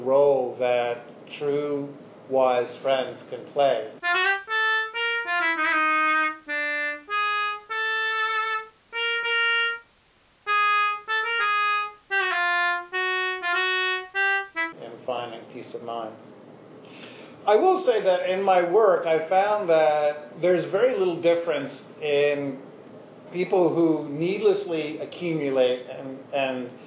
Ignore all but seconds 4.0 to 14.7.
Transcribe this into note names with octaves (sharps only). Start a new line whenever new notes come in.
F4
F#4
G4
A4
A#4
F4
E4
D#4
E4
D#4
D4
G#4
A4
A#4
A#4
G#4
A4
A#4
G#4
G4
F#4
F4
F#4
F4
F#4
G4
E4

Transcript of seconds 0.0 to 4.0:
role that true, wise friends can play